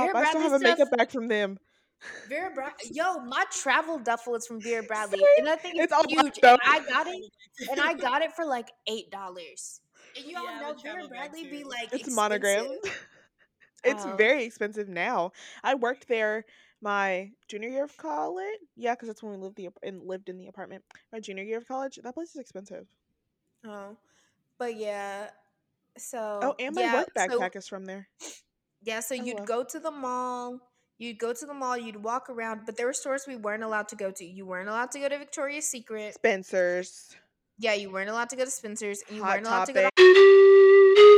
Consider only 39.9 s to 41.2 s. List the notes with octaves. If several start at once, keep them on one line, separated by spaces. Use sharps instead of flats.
F#4
G4
G#4